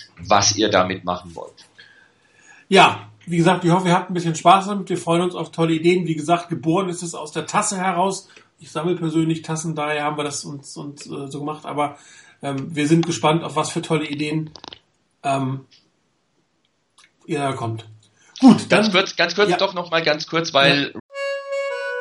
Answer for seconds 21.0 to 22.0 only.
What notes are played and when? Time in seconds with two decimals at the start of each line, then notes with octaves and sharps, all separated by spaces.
21.13 C#5
21.51 C#5
21.70 B4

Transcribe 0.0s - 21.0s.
was ihr damit machen wollt. Ja, wie gesagt, ich hoffe, ihr habt ein bisschen Spaß damit. Wir freuen uns auf tolle Ideen. Wie gesagt, geboren ist es aus der Tasse heraus ich sammle persönlich Tassen, daher haben wir das uns, uns äh, so gemacht. Aber ähm, wir sind gespannt, auf was für tolle Ideen ähm, ihr da kommt. Gut, ganz kurz, ganz kurz ja. doch noch mal ganz kurz, weil ja.